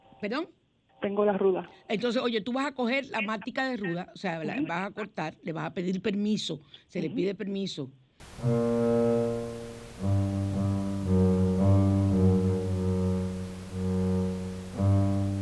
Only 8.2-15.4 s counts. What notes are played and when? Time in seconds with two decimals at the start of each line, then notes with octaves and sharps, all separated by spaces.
8.41 A#2
9.99 G2
10.52 G2
11.04 F#2
11.58 G2
12.10 F#2
12.63 F#2
13.69 F#2
14.75 G2